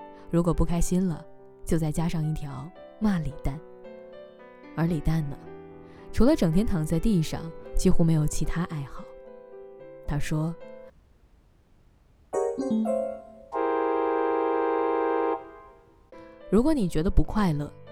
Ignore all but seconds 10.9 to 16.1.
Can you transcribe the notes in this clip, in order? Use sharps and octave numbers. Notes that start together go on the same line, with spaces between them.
G4 G#4 A#4 C#5 D#5 F#5
C4 C#4 G4 C5
A3
C5 C#5 E5 F5
E4 G4 G#4 A#4 C5